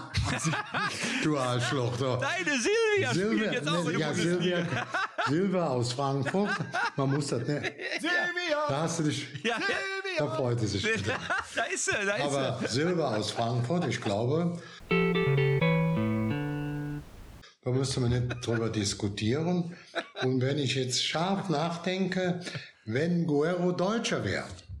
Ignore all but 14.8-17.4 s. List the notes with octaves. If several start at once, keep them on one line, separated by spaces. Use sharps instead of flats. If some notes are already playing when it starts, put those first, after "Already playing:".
F3 G4 A4
G4 A4
C#3
G4 A4
E3 B4 C#5
A2
D3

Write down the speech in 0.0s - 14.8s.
du Arschloch. So. Deine Silvia, spielt jetzt auch ne, in der ja, Bundesliga. Silvia, Silvia aus Frankfurt. Man muss das, ne? Silvia! Da hast du dich, Ja. da freut sie sich. wieder. da ist sie, da ist Aber sie. Silber aus Frankfurt, ich glaube,